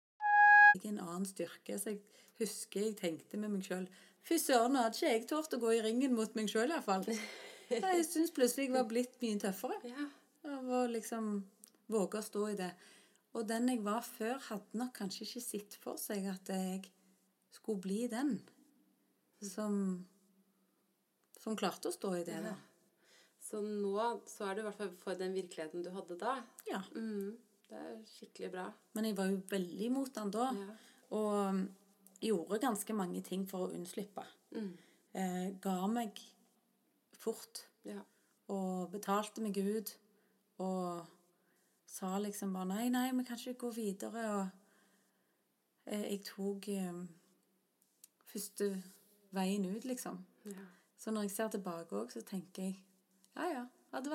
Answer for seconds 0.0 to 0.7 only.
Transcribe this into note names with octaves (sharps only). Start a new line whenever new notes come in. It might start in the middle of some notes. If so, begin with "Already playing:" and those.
G#5